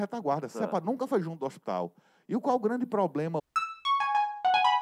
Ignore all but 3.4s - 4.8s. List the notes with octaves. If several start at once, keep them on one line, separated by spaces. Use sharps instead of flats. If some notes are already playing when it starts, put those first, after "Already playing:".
E6
C#6
G#5
G#5
F#5
G#5
B5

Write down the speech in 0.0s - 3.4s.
retaguarda. Cepa nunca foi junto do hospital. E qual é o grande problema